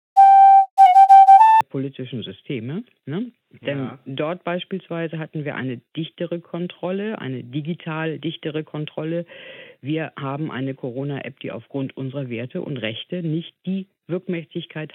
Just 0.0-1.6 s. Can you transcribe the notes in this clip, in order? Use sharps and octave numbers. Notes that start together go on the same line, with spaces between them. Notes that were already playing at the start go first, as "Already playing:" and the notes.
G5
G5
F#5
G5
G5
G5
A5